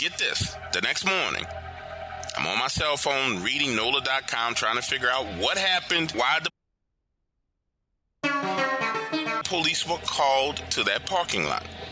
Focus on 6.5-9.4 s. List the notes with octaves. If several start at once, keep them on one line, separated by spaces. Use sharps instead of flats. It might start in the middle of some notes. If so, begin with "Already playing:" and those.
C#4
F#3
C4
A3
A4
D#4
A3